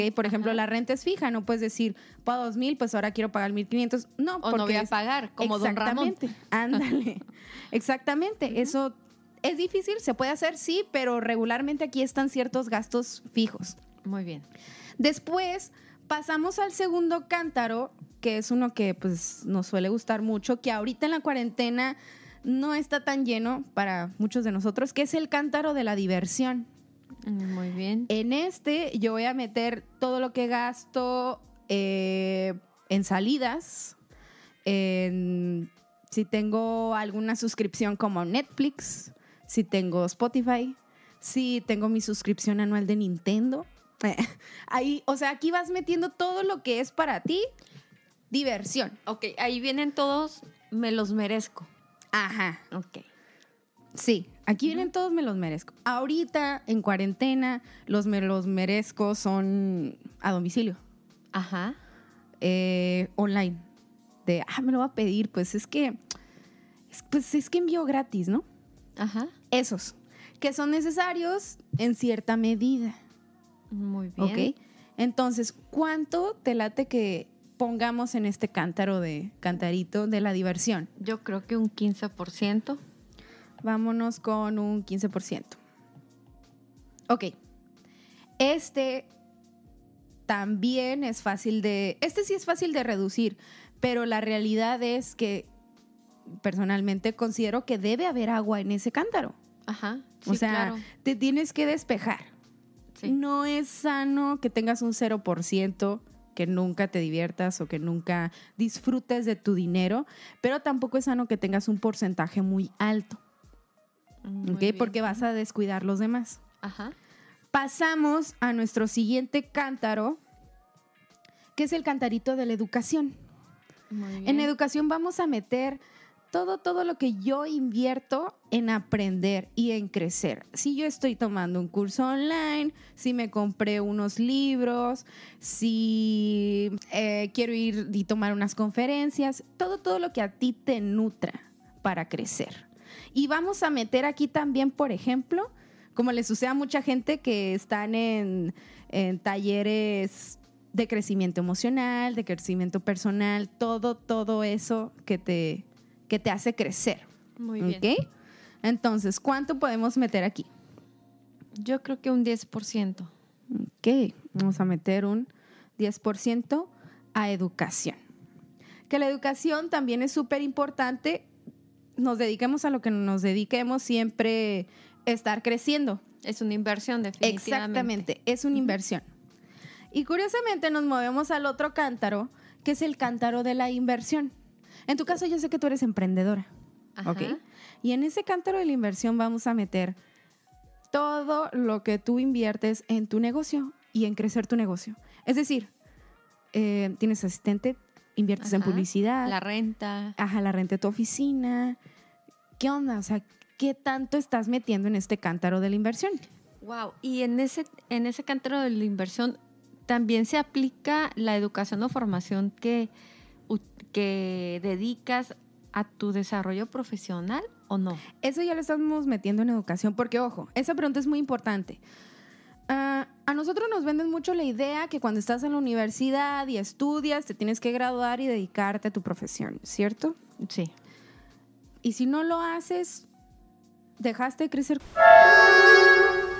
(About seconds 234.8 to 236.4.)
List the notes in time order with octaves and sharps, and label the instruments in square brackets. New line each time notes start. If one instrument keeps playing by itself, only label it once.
[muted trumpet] C#5 [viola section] E5 F5 A5
[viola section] F#4 G4 A4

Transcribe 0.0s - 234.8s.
bien. por ejemplo, Ajá. la renta es fija, no puedes decir, pago dos mil, pues ahora quiero pagar mil quinientos. No, O porque no voy a pagar, como don Ramón. Exactamente, ándale. Exactamente, eso es difícil, se puede hacer, sí, pero regularmente aquí están ciertos gastos fijos. Muy bien. Después pasamos al segundo cántaro, que es uno que pues nos suele gustar mucho, que ahorita en la cuarentena no está tan lleno para muchos de nosotros, que es el cántaro de la diversión. Muy bien. En este yo voy a meter todo lo que gasto eh, en salidas, en si tengo alguna suscripción como Netflix, si tengo Spotify, si tengo mi suscripción anual de Nintendo. Ahí, o sea, aquí vas metiendo todo lo que es para ti diversión. Ok, ahí vienen todos, me los merezco. Ajá. Ok. Sí, aquí vienen todos me los merezco. Ahorita en cuarentena los me los merezco son a domicilio. Ajá. eh, online. De, ah, me lo va a pedir, pues es que, es- pues es que envío gratis, ¿no? Ajá. Esos, que son necesarios en cierta medida, Muy bien. ¿ok? Entonces, ¿cuánto te late que pongamos en este cántaro de cantarito de la diversión? Yo creo que un 15%. Vámonos con un 15%. Ok. Este también es fácil de. Este sí es fácil de reducir, pero la realidad es que personalmente considero que debe haber agua en ese cántaro. Ajá. o sea, claro. te tienes que despejar. Sí. No es sano que tengas un 0%, que nunca te diviertas o que nunca disfrutes de tu dinero, pero tampoco es sano que tengas un porcentaje muy alto. Muy ¿ok? bien. Porque vas a descuidar los demás. Ajá. Pasamos a nuestro siguiente cántaro, que es el cantarito de la educación. Muy bien. En educación vamos a meter todo, todo lo que yo invierto en aprender y en crecer. Si yo estoy tomando un curso online, si me compré unos libros, si eh, quiero ir y tomar unas conferencias, todo, todo lo que a ti te nutra para crecer. Y vamos a meter aquí también, por ejemplo, como le sucede a mucha gente que están en, en talleres de crecimiento emocional, de crecimiento personal, todo, todo eso que te, que te hace crecer. Muy bien. Entonces, ¿cuánto podemos meter aquí? Yo creo que un 10%. Ok, vamos a meter un 10% a educación. Que la educación también es súper importante. Nos dediquemos a lo que nos dediquemos, siempre estar creciendo. Es una inversión, definitivamente. Exactamente, es una inversión. Y curiosamente nos movemos al otro cántaro, que es el cántaro de la inversión. En tu caso yo sé que tú eres emprendedora, Ajá. ¿ok? Y en ese cántaro de la inversión vamos a meter todo lo que tú inviertes en tu negocio y en crecer tu negocio. Es decir, eh, tienes asistente, inviertes en publicidad, La renta. ajá, la renta de tu oficina. ¿Qué onda? O sea, ¿qué tanto estás metiendo en este cántaro de la inversión? Wow. Y en ese, en ese cántaro de la inversión también se aplica la educación o formación que, que dedicas a tu desarrollo profesional o no. Eso ya lo estamos metiendo en educación, porque ojo, esa pregunta es muy importante. Ah, a nosotros nos venden mucho la idea que cuando estás en la universidad y estudias, te tienes que graduar y dedicarte a tu profesión, ¿cierto? Sí. Y si no lo haces, ¿dejaste de crecer